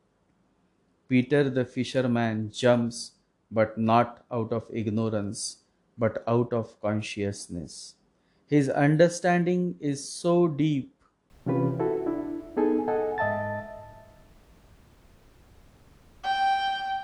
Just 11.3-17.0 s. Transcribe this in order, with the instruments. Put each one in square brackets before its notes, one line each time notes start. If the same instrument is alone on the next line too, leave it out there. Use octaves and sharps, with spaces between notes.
[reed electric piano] C3 E3 C#4 F4 G4 B4
E4 F#4 A4
D4 E4
B3 D#4 G#4 A4 G#5
A4 D#5 F#5 G#5
G#2 D#5 E5 A5 A6
[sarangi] G5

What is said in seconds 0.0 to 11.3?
Peter the fisherman jumps but not out of ignorance but out of consciousness. His understanding is so deep.